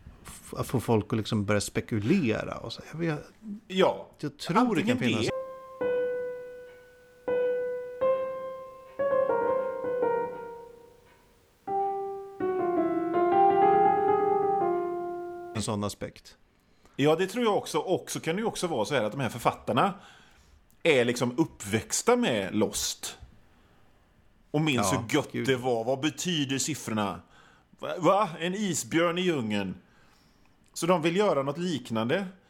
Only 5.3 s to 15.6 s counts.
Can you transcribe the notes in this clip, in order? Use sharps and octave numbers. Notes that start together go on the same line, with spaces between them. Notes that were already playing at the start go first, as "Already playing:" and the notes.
Already playing: C5
B4
B4
C5
C#5
C5
A#4
B4
C5
B4
A#4
G4
F#4
F4
E4
F4
G4
G4
G#4
G4
G#4
G4
G#4
G4
G#4
G4
F4